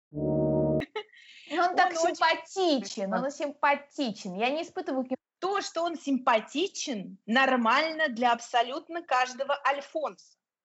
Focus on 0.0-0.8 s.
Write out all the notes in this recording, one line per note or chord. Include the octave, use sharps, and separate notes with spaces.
D2 D3 F#3 A#3 D#4